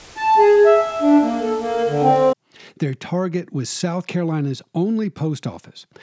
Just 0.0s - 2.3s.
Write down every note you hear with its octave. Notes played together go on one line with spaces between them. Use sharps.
A5
G#4
E5
D4
A#3
A4
A#3
D3
C4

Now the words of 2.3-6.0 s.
Their target was South Carolina's only post office,